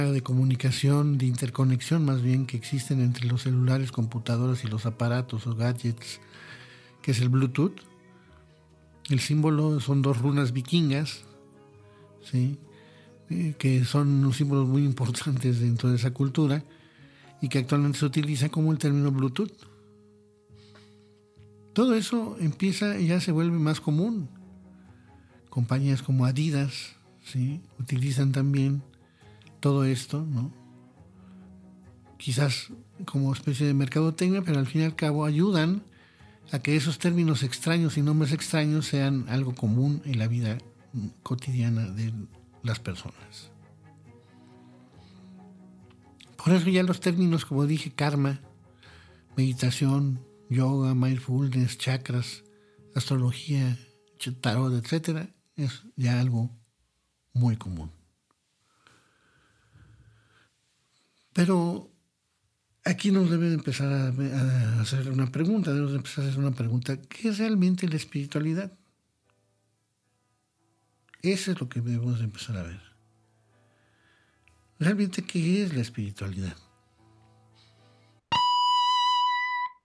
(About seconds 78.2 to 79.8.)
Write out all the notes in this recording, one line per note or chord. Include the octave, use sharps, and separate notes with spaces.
A#5 B5